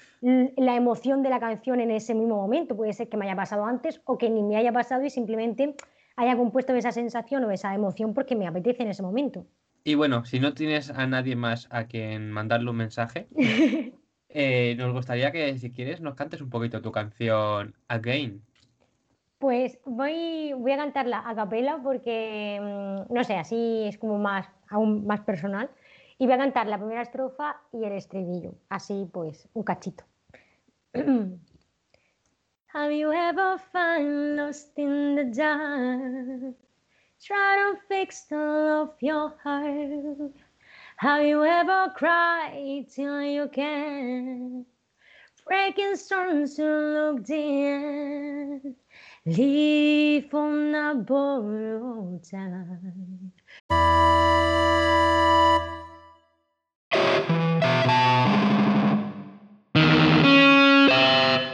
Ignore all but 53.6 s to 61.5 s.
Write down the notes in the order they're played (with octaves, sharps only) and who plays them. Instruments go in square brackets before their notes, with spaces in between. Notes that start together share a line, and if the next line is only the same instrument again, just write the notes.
[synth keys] E2 [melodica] E4 D5 B5
[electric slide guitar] F4 G4 C#5 D#5 E5
E3
B2 E5
B2 A5
D3 G3 G#3
[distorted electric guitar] E2 D#3
C#4
C5 E5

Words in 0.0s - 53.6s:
la emoción de la canción en ese mismo momento. Puede ser que me haya pasado antes o que ni me haya pasado y simplemente haya compuesto esa sensación o esa emoción porque me apetece en ese momento. Y bueno, si no tienes a nadie más a quien mandarle un mensaje, eh, nos gustaría que si quieres nos cantes un poquito tu canción Again. Pues voy, voy a cantarla a capela porque, mm, no sé, así es como más, aún más personal. Y voy a cantar la primera estrofa y el estribillo, así pues, un cachito. Have you ever found lost in the dark? Try to fix the love your heart. Have you ever cried till you can't? breaking storms to look in, leave on a borrowed time,